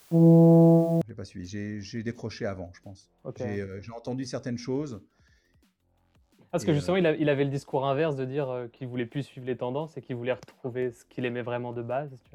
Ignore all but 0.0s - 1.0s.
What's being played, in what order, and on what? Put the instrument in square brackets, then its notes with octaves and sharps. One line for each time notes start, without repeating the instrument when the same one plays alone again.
[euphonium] E3